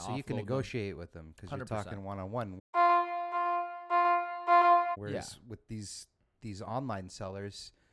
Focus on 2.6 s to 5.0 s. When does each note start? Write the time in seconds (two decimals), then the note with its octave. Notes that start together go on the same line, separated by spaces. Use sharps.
2.75 F4
3.33 F4
3.91 F4
4.48 F4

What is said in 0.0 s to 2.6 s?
So you can offload them. negotiate with them because you're talking one on one.